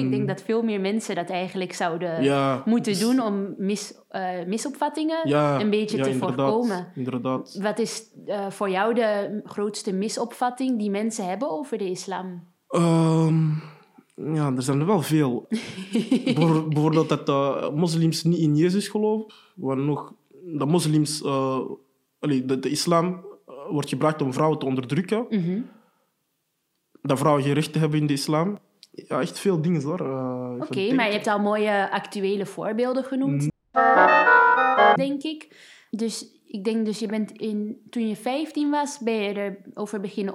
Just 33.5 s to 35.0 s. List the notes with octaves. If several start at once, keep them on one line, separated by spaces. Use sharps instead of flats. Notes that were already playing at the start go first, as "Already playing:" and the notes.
A#3 C4
F#3 D4 D#4 C#5
D#5 A5
A#4 B4
C4 D#6
G#3 A#3 C#5 C6